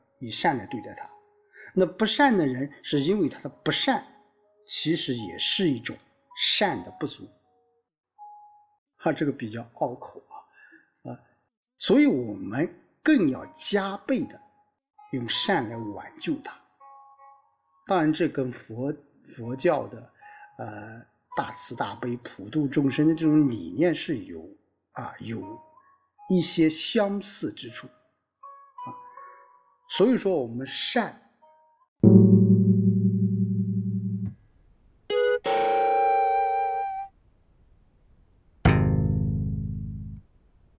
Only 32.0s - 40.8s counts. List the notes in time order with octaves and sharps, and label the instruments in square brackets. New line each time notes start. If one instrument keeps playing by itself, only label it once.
[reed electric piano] A2 F#3 G3
[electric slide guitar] G#4 [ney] B4
[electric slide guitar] A4 A#4 C#5 [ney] G5
[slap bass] G#1 F2 C3